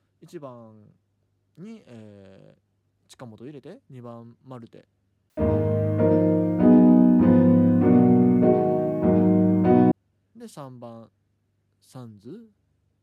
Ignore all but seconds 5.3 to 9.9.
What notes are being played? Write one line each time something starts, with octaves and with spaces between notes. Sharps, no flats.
G#2 D#3 A#3 D#4
F3 A#3 D#4 A#4
F#3 B3 D#4 G#4
G#2 F3 B3
B2 F#3 A#3 D4 F#4
D#3 G#3 D#4 F#4
G#2 F#3 A#3 D#4
B2 F#3 B3 D#4 F#4